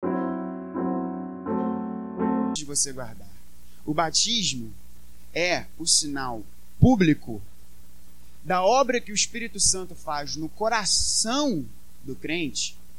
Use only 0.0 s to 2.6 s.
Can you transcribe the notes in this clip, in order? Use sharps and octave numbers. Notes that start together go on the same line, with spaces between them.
F#3 C4 E4
F#3 C4 E4
F#3 A3 C4
F#3 A3 C4